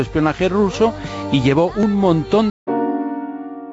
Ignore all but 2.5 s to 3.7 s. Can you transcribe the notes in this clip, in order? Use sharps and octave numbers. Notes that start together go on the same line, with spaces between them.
C#3 A#3 D4 F#4 A#4